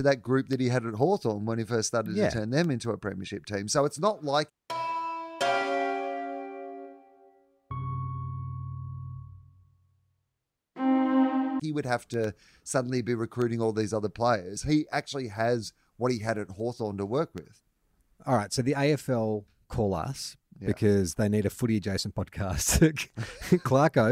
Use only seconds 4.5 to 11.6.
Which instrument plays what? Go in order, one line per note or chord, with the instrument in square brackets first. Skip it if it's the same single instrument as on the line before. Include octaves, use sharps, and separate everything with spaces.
[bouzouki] E4
C#4 G4 F5
[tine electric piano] A1 F#2 C3 C#6
[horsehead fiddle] C4 D#4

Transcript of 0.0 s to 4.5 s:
that group that he had at Hawthorn when he first started Yeah. to turn them into a premiership team. So it's not like